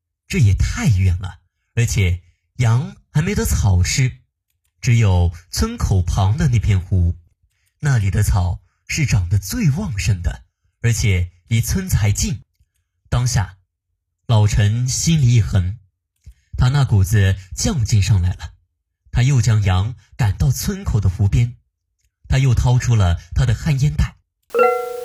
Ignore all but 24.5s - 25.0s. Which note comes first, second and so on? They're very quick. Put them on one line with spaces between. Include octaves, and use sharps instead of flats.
A#4 B4 F#5